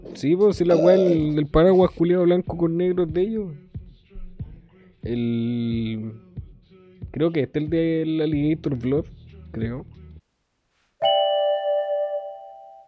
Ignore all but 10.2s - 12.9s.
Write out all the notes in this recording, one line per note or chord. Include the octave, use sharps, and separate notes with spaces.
D5 E5 G5 F#7